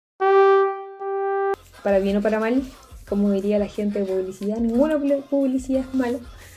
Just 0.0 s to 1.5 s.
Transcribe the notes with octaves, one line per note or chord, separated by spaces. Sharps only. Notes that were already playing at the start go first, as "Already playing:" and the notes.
G4
G4